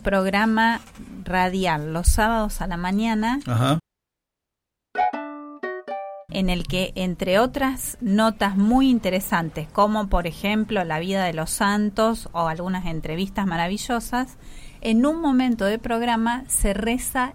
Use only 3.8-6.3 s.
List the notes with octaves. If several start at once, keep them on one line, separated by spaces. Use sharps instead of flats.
B4 D#5 F#5 G#5
D4 E5 A5
F#4 D#5
D5 G5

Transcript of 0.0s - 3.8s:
programa radial los sábados a la mañana Ajá.